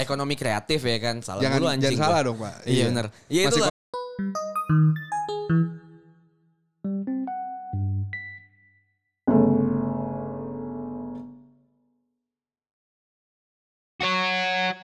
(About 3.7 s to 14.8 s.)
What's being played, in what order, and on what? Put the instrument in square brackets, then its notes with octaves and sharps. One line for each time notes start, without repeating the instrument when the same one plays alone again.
[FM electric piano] B4
G3
D#5
D#6
D#3
A6
G#5
G#4
E3
[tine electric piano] G3
C4
F#5
G2
B6
[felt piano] G1 C#3 A3
[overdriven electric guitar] F#4 C#5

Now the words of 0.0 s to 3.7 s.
Ekonomi kreatif ya kan. Salah Jangan- dulu anjing. jangan salah dong, Pak. Iya, Iya. benar. Iya Masih itulah.